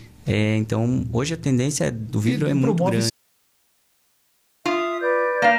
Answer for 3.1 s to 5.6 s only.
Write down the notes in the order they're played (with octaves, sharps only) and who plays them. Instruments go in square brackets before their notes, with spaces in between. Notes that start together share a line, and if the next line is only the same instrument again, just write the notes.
[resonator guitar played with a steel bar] F4 [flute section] E5 D#6
[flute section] B4 D5 G6
[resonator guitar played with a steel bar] A#3 F5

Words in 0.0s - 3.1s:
É, então, hoje a tendência do vidro Ele é muito promove grande.